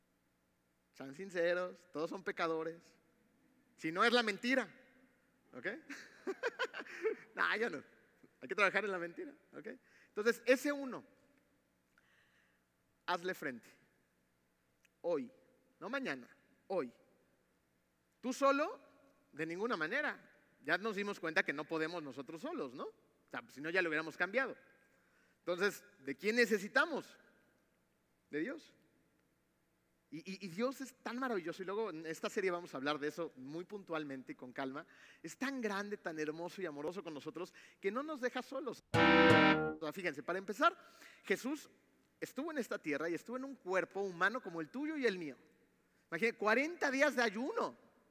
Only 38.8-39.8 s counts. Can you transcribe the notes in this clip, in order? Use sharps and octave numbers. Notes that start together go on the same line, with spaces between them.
E2 E3 G3 C4 D#4
D#2 D#3